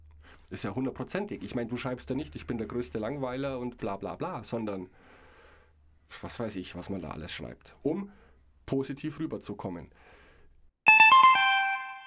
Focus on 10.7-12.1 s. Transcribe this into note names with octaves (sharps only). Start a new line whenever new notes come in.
A5
A5
C6
C6
G5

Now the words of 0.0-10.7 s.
Ist ja hundertprozentig. Ich meine, du schreibst ja nicht, ich bin der größte Langweiler und bla bla bla, sondern was weiß ich, was man da alles schreibt, um positiv rüberzukommen.